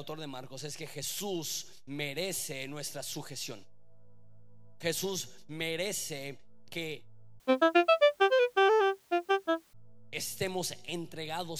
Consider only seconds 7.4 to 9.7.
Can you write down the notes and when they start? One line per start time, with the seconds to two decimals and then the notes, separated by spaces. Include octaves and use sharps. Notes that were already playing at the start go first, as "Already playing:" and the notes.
7.48 C4
7.62 E4
7.75 F4
7.88 E5
8.02 D5
8.20 G4
8.32 C5
8.39 B4
8.57 G4
8.69 A4
8.81 G4
9.12 F4
9.30 G4
9.48 E4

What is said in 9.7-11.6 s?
estemos entregados